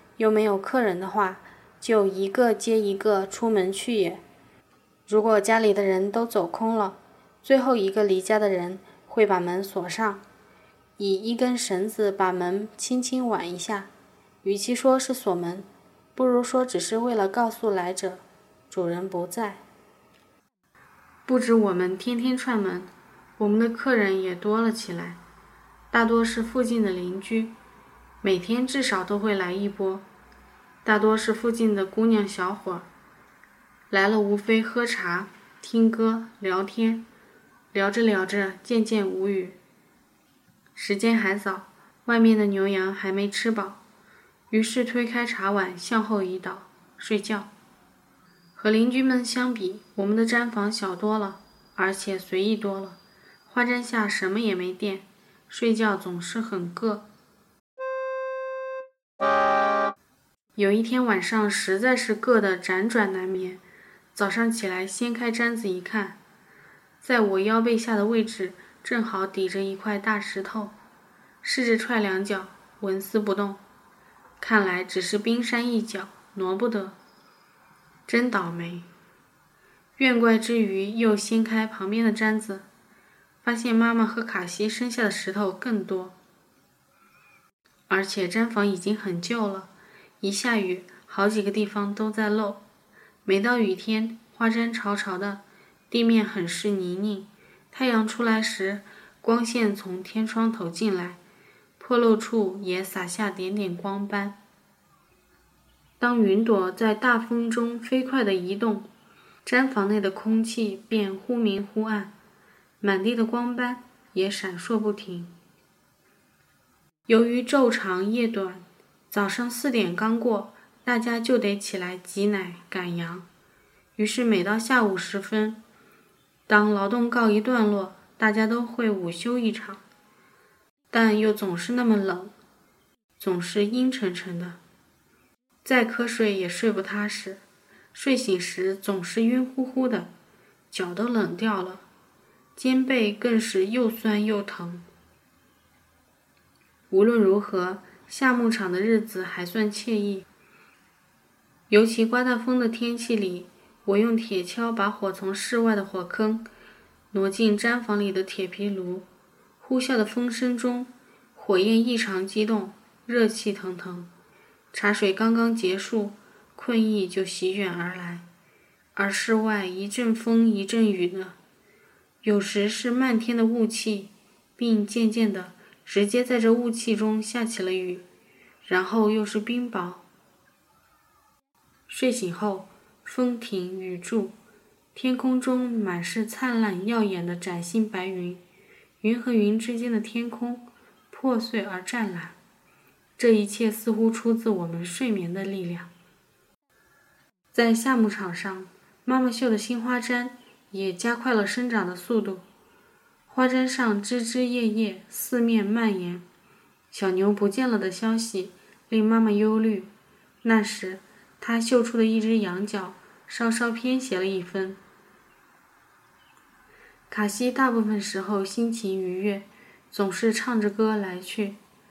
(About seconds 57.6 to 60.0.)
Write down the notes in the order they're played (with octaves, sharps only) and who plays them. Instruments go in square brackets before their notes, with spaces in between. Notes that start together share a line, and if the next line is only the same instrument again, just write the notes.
[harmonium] C5
[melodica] G#3 C#4 G4 [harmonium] C#5 D#5 G5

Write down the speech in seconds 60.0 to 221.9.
有一天晚上，实在是硌得辗转难眠。早上起来掀开毡子一看，在我腰背下的位置正好抵着一块大石头，试着踹两脚，纹丝不动。看来只是冰山一角，挪不得。真倒霉。怨怪之余，又掀开旁边的毡子，发现妈妈和卡西生下的石头更多。而且毡房已经很旧了，一下雨，好几个地方都在漏。每到雨天，花毡潮潮的，地面很是泥泞。太阳出来时，光线从天窗投进来，破漏处也洒下点点光斑。当云朵在大风中飞快地移动。毡房内的空气便忽明忽暗，满地的光斑也闪烁不停。由于昼长夜短，早上四点刚过，大家就得起来挤奶赶羊。于是每到下午时分，当劳动告一段落，大家都会午休一场。但又总是那么冷，总是阴沉沉的，再瞌睡也睡不踏实。睡醒时总是晕乎乎的，脚都冷掉了，肩背更是又酸又疼。无论如何，下牧场的日子还算惬意。尤其刮大风的天气里，我用铁锹把火从室外的火坑挪进毡房里的铁皮炉，呼啸的风声中，火焰异常激动，热气腾腾。茶水刚刚结束。困意就席卷而来，而室外一阵风一阵雨的，有时是漫天的雾气，并渐渐的直接在这雾气中下起了雨，然后又是冰雹。睡醒后，风停雨住，天空中满是灿烂耀眼的崭新白云，云和云之间的天空破碎而湛蓝，这一切似乎出自我们睡眠的力量。在夏牧场上，妈妈绣的新花毡也加快了生长的速度。花毡上枝枝叶叶四面蔓延，小牛不见了的消息令妈妈忧虑。那时，她绣出的一只羊角稍稍偏斜了一分。卡西大部分时候心情愉悦，总是唱着歌来去。